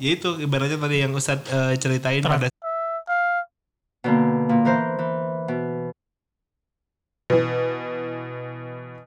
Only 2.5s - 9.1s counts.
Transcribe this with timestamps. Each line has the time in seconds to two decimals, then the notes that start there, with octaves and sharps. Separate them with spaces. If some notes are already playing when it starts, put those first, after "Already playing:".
2.63 E5
3.08 F5
4.04 B2 D3 A#3
4.49 A#2
4.65 E3 A#4 C5
4.99 E3
5.48 B2
7.30 B2 E3